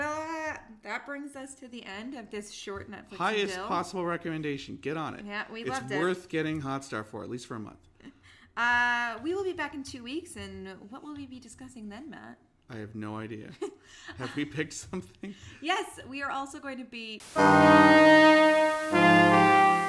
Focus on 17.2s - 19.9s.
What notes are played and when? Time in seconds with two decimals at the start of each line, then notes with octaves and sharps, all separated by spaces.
17.36 G2 D#3 D#4
18.91 G#2 F3 F4
19.30 G4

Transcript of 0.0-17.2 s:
Well, uh, that brings us to the end of this short Netflix Highest Dill. possible recommendation. Get on it. Yeah, we it's loved it. It's worth getting Hotstar for, at least for a month. Uh, we will be back in two weeks, and what will we be discussing then, Matt? I have no idea. have we picked something? Yes, we are also going to be.